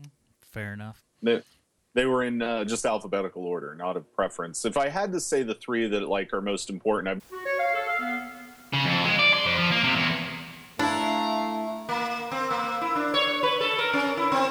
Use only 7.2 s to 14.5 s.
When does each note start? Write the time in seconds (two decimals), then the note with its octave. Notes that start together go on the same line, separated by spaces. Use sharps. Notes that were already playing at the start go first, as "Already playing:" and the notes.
7.32 F#4
7.45 C#5
7.59 F5
7.74 A4
7.88 F5
7.99 B3
8.74 C#3
8.85 F2
9.05 G#3
9.19 D5
9.34 C6
9.46 F2
9.58 F3
9.71 A#3
9.84 C3
9.95 E2
10.79 A3 D4 E4 F5 A#5
11.89 A#3
12.31 C4
12.51 A#3
12.81 E4
12.95 D4
13.14 C#5
13.43 B4
13.61 A4
13.78 A#4
13.93 C#4
14.17 E4
14.32 C4